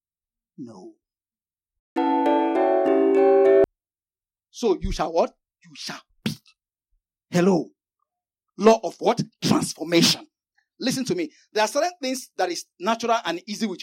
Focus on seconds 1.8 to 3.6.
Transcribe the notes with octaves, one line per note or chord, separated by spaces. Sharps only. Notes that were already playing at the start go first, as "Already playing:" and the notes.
C#4 E4 B4 F#5 A5
E4 A4 D5 F#5
F#4 C#5 E5 G5
C#4 E4 G4
G4 C#5 G5
E4 G4 C#5 E5